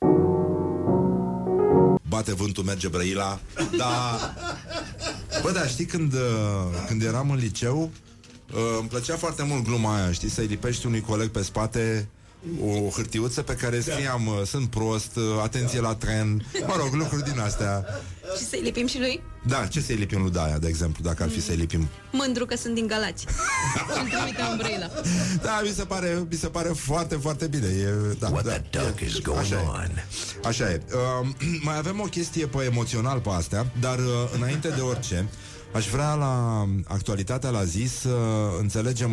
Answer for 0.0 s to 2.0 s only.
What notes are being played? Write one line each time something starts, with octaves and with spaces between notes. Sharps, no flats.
F#1 F2 D#3 F#4
C#2 B2 F#3
F#4
G#4
D#2 C#3 F#3 F#4 A#4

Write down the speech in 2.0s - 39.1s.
bate vântul, merge Brăila, dar... Bă, da, știi când, uh, când eram în liceu, uh, îmi plăcea foarte mult gluma aia, știi, să-i lipești unui coleg pe spate o hârtiuță pe care scriam uh, sunt prost, uh, atenție la tren, mă rog, lucruri din astea. Și să-i lipim și lui? Da, ce să-i lipim lui Daia, de exemplu, dacă ar fi să-i lipim? Mândru că sunt din Galați. și îl trimite în Brăila. Da, mi se pare, mi se pare foarte, foarte bine. E, da, What da, the duck e, is going așa on? E. Așa e. Uh, mai avem o chestie pe emoțional pe astea, dar uh, înainte de orice, aș vrea la actualitatea la zi să înțelegem